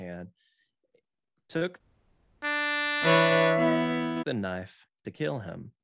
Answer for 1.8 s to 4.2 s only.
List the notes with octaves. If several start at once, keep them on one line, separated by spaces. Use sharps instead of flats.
D4
E3 B4 C#5 E5
B3 E4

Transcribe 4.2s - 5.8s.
the knife to kill him.